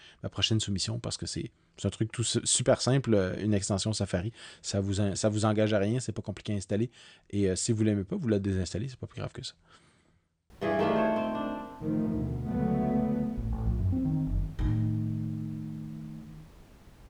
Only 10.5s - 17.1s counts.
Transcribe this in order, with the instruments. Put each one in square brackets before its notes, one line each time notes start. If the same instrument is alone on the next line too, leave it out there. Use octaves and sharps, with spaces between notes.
[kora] G2 E3 G#4 D5
D#3 A3 D4 F4
C5 C#5
C4
D4
[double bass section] D#3 F3 A3
D2 B2
C#2 D3 F#3 A3 B3
[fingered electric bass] A1
A1
A#1
F#2
C4
D#3
F#1
[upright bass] A2 D#3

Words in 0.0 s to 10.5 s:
ma prochaine soumission parce que c'est un truc tout super simple, une extension Safari. Ça vous ça vous engage à rien, c'est pas compliqué à installer. Et si vous l'aimez pas, vous la désinstallez, c'est pas plus grave que ça.